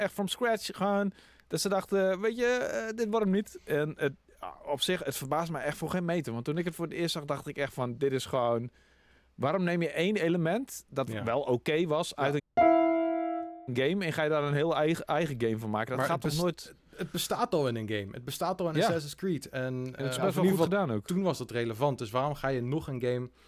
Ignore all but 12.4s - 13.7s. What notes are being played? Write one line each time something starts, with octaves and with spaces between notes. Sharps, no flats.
E4 F5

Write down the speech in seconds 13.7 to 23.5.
een game en ga je daar een heel eigen, eigen game van maken? Dat maar gaat toch nooit... Het bestaat al in een game. Het bestaat al in ja. Assassin's Creed. En, en het is uh, best wel goed gedaan ook. Toen was dat relevant. Dus waarom ga je nog een game